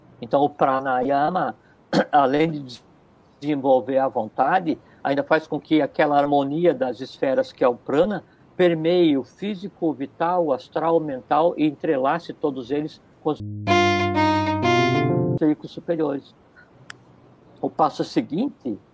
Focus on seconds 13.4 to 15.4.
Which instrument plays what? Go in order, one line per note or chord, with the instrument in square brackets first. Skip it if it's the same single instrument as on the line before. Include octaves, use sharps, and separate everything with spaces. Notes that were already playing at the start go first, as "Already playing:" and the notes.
Already playing: [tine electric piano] G#2
[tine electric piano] G2 [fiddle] F4
[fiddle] D#4
[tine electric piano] B2 [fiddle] F4
[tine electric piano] C3
D3
F3